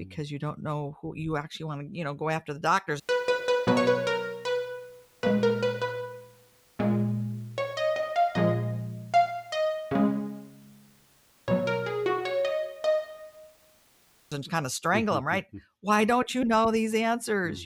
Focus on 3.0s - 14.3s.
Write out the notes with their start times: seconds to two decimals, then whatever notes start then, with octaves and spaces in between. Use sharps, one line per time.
3.09 B4
3.28 B4
3.48 B4
3.67 B2 F#3 B4
3.77 C#5
3.87 B4
4.07 A#4
4.45 B4
5.23 A#2 G#3 B4
5.43 A#4
5.63 B4
5.82 B4
6.79 A#2 G#3
7.58 C#5
7.77 D#5
7.96 D#5
8.16 F5
8.35 A#2 F3 G#3 D#5
9.14 F5
9.52 D#5
9.91 C#3 G#3
11.48 B2 F#3 C#5
11.67 A#4
11.86 G#4
12.06 F#4
12.25 C#5
12.45 D#5
12.84 D#5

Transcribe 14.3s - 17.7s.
and kind of strangle them, right? Why don't you know these answers?